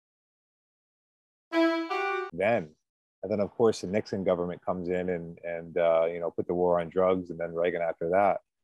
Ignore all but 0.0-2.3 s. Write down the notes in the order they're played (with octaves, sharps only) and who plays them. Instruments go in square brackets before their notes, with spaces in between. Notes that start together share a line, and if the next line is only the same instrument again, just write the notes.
[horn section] E4
F#4 G4 F#5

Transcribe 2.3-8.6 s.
then. And then, of course, the Nixon government comes in and, and uh, you know, put the war on drugs and then Reagan after that.